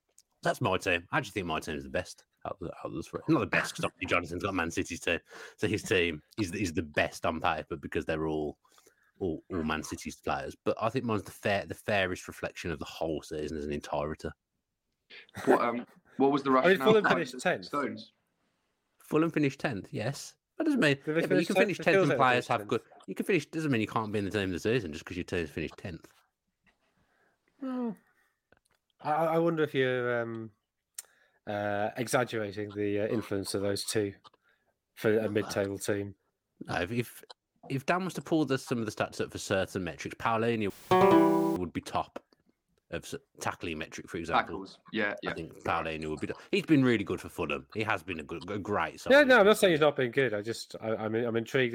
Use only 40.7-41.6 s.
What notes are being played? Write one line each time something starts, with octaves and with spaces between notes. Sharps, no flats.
F#3
G3
E3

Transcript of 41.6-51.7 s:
would be top of tackling metric, for example. Tackles. Yeah, yeah. I think Palhinha would be. He's been really good for Fulham. He has been a good, a great. Yeah, no, I'm not saying he's not been good. I just, I, I'm, I'm intrigued.